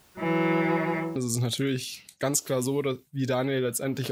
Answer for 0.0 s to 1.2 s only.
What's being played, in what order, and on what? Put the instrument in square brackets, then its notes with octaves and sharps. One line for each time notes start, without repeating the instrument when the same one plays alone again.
[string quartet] E3 F#3